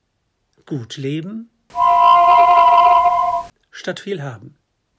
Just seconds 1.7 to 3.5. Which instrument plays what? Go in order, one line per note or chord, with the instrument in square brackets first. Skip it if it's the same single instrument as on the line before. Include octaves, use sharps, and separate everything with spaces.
[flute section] F5 B5 C6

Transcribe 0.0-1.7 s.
Gut leben